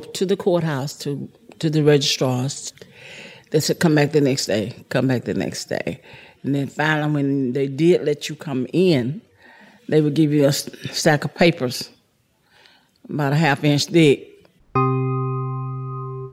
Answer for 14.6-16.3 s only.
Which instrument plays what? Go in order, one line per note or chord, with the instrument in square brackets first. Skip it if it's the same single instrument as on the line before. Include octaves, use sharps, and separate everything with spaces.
[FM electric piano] C3 G4 C6 D#6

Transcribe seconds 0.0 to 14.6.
up to the courthouse to to the registrars. They said come back the next day, come back the next day, and then finally when they did let you come in, they would give you a stack of papers, about a half inch thick,